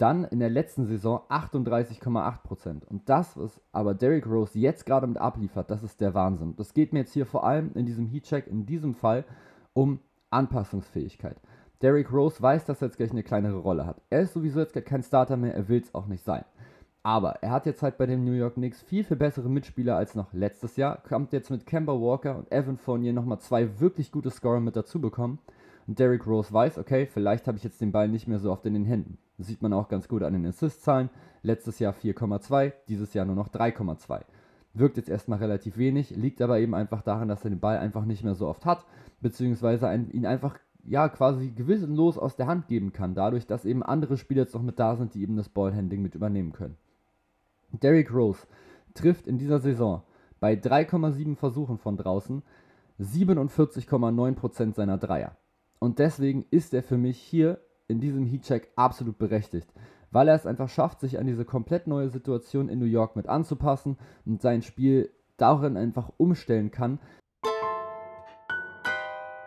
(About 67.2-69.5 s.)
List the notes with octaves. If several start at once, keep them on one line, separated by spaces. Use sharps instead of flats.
A4 E5 A5 C6
C6
F#6
C5 D#5 G5 B5 F#6